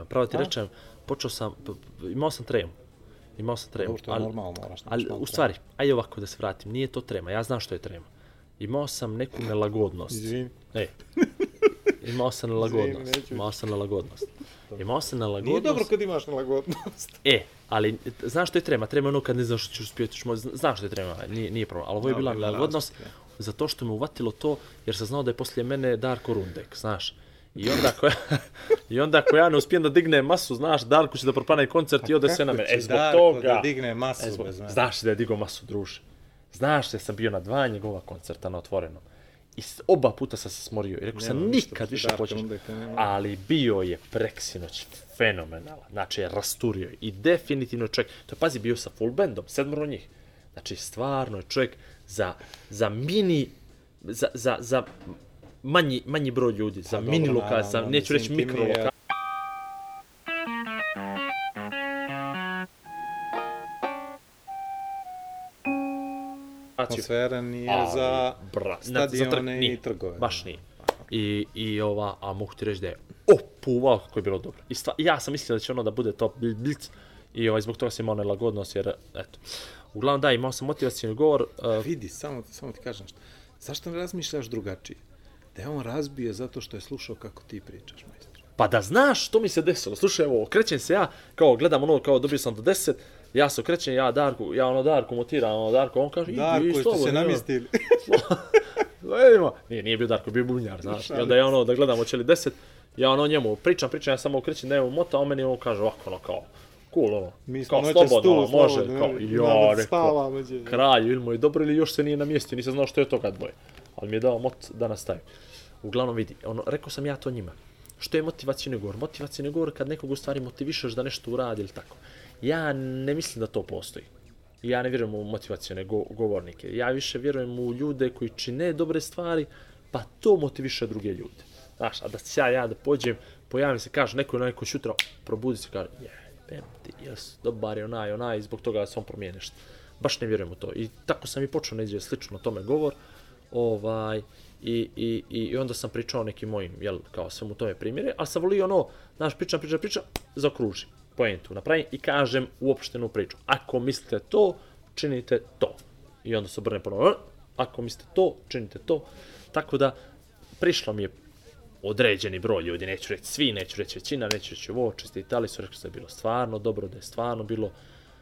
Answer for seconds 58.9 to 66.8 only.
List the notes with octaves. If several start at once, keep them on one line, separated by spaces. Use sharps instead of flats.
G5 D6 D#6
E4
A#3
A3
D#5
G2
C#4
G5
G#2
C#4
C#3
F#3
G#5
F4 A#4 D#5
C#4 D4 G5
G5
F#5
C#4 G5 D#7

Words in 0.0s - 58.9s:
Pravo ti A? rečem, počeo sam, imao sam tremu. Imao sam tremu. Dobro, to je normalno, moraš Ali, naći malo u stvari, ajde ovako da se vratim, nije to trema, ja znam što je trema. Imao sam neku nelagodnost. Izvini. Ej, imao sam nelagodnost. Imao sam nelagodnost. Imao sam nelagodnost. Nije dobro kad imaš nelagodnost. E, ali znaš što je trema? Trema je ono kad ne znaš što ćeš uspjeti, ćeš znaš što je trema, nije, nije problem. Ali ovo je bila nelagodnost zato što me uvatilo to, jer sam znao da je poslije mene Darko Rundek, znaš. I onda ako ja, i onda ako ja ne uspijem da dignem masu, znaš, Darko će da propane koncert i ode sve na mene. E, zbog toga, Da digne masu e, zbog, bez mene. znaš da je digao masu, druže. Znaš da sam bio na dva njegova koncerta na otvorenom. I oba puta sam se smorio i rekao sam Nema nikad više počeš. Ali bio je preksinoć fenomenalan. Znači je rasturio i definitivno je čovjek, to je pazi bio sa full bandom, sedmoro njih. Znači stvarno je čovjek za, za mini, za, za, za manji, manji broj ljudi, za Pa mini dobro, lokaciju, za, neću reći mikro lokaciju.